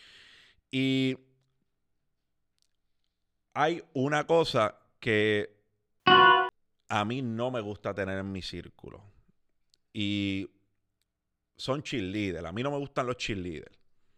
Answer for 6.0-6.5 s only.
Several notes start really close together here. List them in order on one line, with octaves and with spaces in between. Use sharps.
F#4 F4 B4